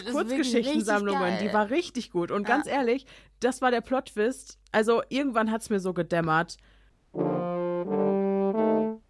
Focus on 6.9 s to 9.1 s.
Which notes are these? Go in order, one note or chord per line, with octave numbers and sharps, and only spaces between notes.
D#2 D3 F3
D#2 D3 G3
D#2 D#3 A3